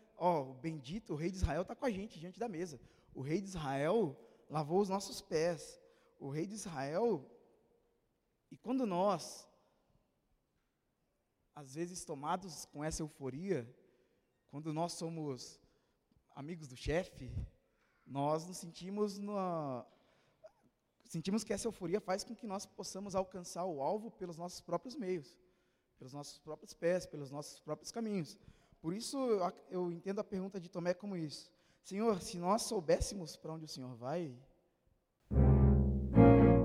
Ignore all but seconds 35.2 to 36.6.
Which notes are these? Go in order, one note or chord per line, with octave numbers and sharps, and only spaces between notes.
C#2 C3 G3
A#1 G#2 F3 A#3 C#4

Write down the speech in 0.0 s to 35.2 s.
Ó, oh, bendito, o rei de Israel está com a gente diante da mesa. O rei de Israel lavou os nossos pés. O rei de Israel. E quando nós, às vezes tomados com essa euforia, quando nós somos amigos do chefe, nós nos sentimos sentimos que essa euforia faz com que nós possamos alcançar o alvo pelos nossos próprios meios, pelos nossos próprios pés, pelos nossos próprios caminhos. Por isso eu entendo a pergunta de Tomé como isso. Senhor, se nós soubéssemos para onde o Senhor vai,